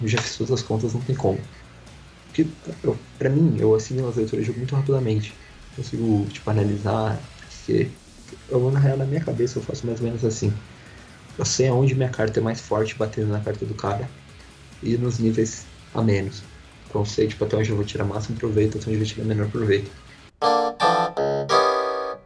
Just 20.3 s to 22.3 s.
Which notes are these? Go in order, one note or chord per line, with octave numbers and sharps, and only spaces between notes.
D3 A#3 D4
D3 E3 F3 D4 G5 A5
C#2
B3 C#4 D#4 E4 G4 A#4